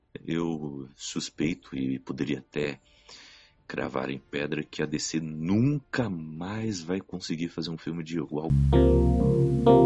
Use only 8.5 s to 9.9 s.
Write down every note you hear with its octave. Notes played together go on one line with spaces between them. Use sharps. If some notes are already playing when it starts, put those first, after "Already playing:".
Already playing: C#2
C3 F3 A#3
C#2
C3 F3 A#3